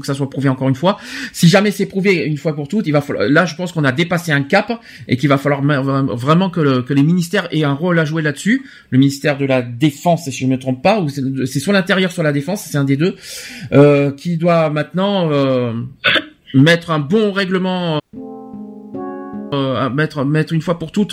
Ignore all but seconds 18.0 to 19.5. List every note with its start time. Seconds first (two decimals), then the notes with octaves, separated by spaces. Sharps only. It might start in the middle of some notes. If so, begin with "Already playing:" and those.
18.13 A3 C4
18.53 G#3
18.94 C#4 F#4 C#5
19.34 G#3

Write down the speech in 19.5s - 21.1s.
euh, mettre mettre une fois pour toutes